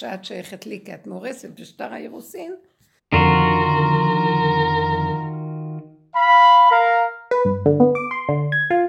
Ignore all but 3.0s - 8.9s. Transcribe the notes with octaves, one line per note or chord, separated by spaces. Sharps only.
F2 D3 D#3 F4 F#4 A#4
F5 B5
A#4 F5
B4
G2
D3
B3
D6
C6
D3
G#6
F4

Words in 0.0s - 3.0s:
שאת שייכת לי כי את מאורסת בשטר האירוסין,